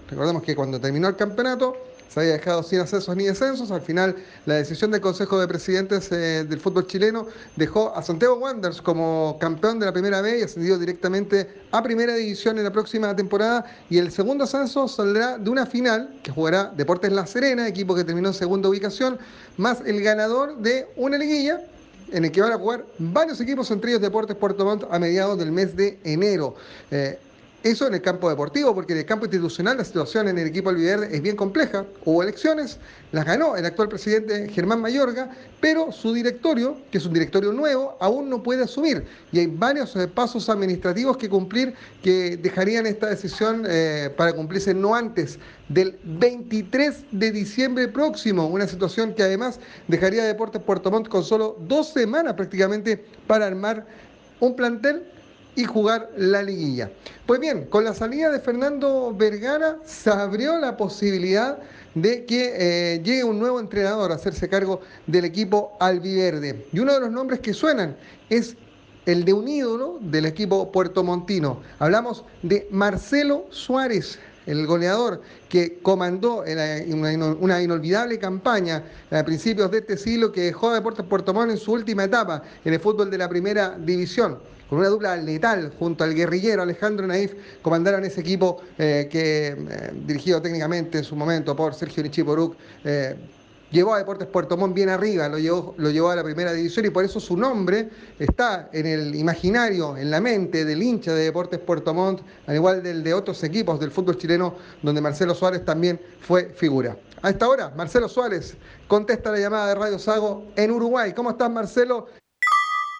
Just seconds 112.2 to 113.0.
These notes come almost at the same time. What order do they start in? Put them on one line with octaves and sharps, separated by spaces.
B6 D#6 D6